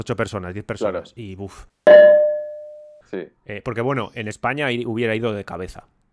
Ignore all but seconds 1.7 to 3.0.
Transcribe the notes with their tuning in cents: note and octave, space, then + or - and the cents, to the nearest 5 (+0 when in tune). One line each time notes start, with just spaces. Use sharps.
D5 +40